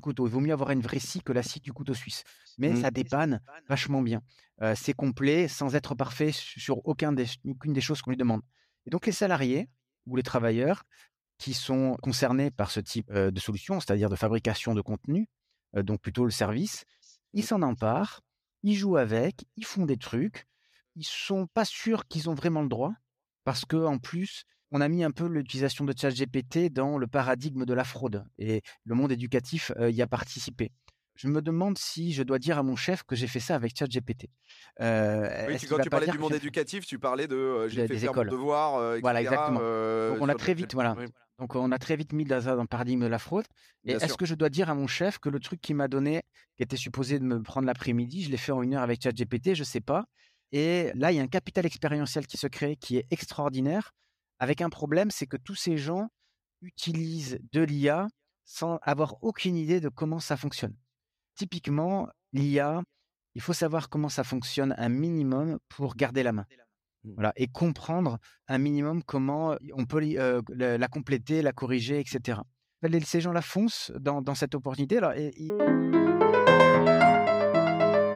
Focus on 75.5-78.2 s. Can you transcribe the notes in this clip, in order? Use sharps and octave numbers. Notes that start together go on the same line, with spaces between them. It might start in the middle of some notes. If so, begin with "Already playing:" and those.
Already playing: G#3
D4
E3 C4
G#2 E4
F4
G#2 A4
B4
E2 C5
C5
E2
E5
G#2 F5
F5
G#2 E5
D5
E3 E5
F5
G#2 E5
D5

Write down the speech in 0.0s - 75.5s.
couteau. Il vaut mieux avoir une vraie scie que la scie du couteau suisse. Mais mmh. ça dépanne vachement bien. c'est complet sans être parfait sur aucun des, aucune des choses qu'on lui demande. Et donc les salariés ou les travailleurs qui sont concernés par ce type de solution, c'est-à-dire de fabrication de contenu, donc plutôt le service, ils s'en emparent, ils jouent avec, ils font des trucs, ils sont pas sûrs qu'ils ont vraiment le droit, parce que en plus, on a mis un peu l'utilisation de ChatGPT dans le paradigme de la fraude, et le monde éducatif y a participé je me demande si je dois dire à mon chef que j'ai fait ça avec ChatGPT. Euh, oui, quand tu parlais du monde éducatif, tu parlais de euh, j'ai fait faire mon devoir, euh, Voilà, exactement. Donc on a très vite, voilà. Donc on a très vite mis dans, dans le paradigme de la fraude. Et est-ce que je dois dire à mon chef que le truc qu'il m'a donné, qui était supposé de me prendre l'après-midi, je l'ai fait en une heure avec ChatGPT, je sais pas. Et là, il y a un capital expérientiel qui se crée, qui est extraordinaire. Avec un problème, c'est que tous ces gens utilisent de l'IA sans avoir aucune idée de comment ça fonctionne. Typiquement, l'IA, il faut savoir comment ça fonctionne un minimum pour garder la main. Mmh. Voilà, et comprendre un minimum comment on peut euh, la compléter, la corriger, etc. Ces gens-là foncent dans, cette opportunité. Alors, et,